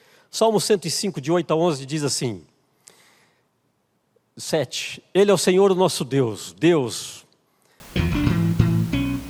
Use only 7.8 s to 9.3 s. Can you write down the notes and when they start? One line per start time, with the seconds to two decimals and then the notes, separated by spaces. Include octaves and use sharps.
7.96 E2 D#3 F3
8.12 F1 D4
8.26 G#2 E3
8.59 A2 E3
8.92 B1 C#4